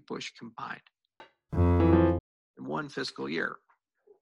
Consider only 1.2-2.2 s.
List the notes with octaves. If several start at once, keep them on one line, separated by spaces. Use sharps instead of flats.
F2
E3
F3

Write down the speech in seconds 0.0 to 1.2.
Bush combined